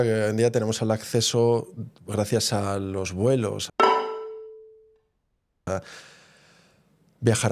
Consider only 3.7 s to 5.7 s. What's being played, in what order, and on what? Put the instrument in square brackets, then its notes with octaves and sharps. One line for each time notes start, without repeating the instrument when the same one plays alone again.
[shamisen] A4 B5